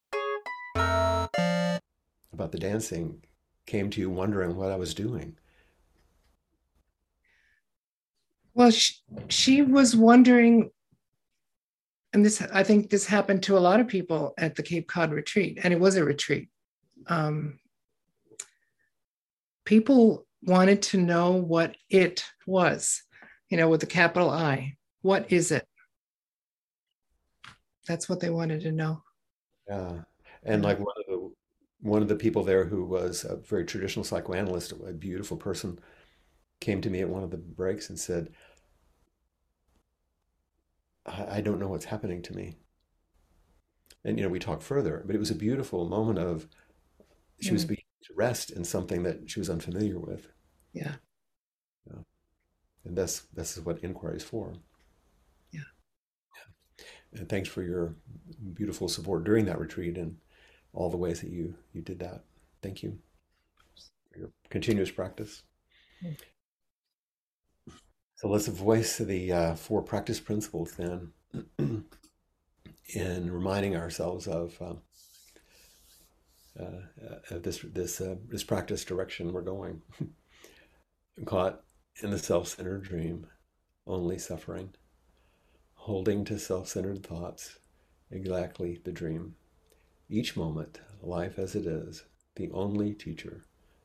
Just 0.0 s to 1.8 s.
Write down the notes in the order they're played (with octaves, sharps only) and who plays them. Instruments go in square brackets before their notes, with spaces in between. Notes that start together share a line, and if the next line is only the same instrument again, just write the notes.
[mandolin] G#4 C#5
B5
[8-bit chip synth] F2 E6 [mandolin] A3 A#4
[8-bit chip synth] F3 D5 [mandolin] F5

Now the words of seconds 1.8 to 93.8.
about the dancing, came to you wondering what I was doing. Well, she, she was wondering and this i think this happened to a lot of people at the cape cod retreat and it was a retreat um, people wanted to know what it was you know with the capital i what is it that's what they wanted to know yeah and like one of the one of the people there who was a very traditional psychoanalyst a beautiful person came to me at one of the breaks and said I, I don't know what's happening to me. And you know, we talked further, but it was a beautiful moment of she mm. was beginning to rest in something that she was unfamiliar with. Yeah. yeah. And that's this is what inquiry is for. Yeah. yeah. And thanks for your beautiful support during that retreat and all the ways that you you did that. Thank you for your continuous practice. Mm. So let's voice the uh, four practice principles then in reminding ourselves of, um, uh, of this this uh, this practice direction we're going. Caught in the self-centered dream, only suffering, holding to self-centered thoughts, exactly the dream. Each moment, life as it is, the only teacher,